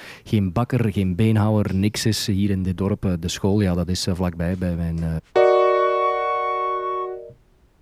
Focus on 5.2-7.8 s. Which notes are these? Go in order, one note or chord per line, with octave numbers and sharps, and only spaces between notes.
F#4 A#4 D5 D#5 C#6